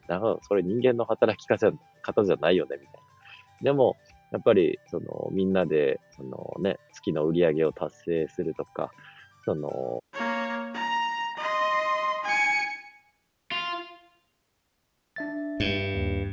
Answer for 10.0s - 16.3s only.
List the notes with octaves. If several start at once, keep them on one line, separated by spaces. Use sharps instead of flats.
A#3 C#5
A#5
D#5 C6
G#5 C#7
F4
D4 E5 A6
G2
D#2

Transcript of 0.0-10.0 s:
だから、それ人間の働き方方じゃないよね、みたいな。でも、やっぱり、その、みんなで、そのね、月の売り上げを達成するとか、その、